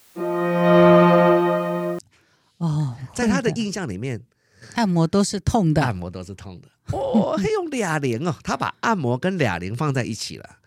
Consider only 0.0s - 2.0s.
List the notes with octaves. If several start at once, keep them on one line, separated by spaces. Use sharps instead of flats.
F3 D#5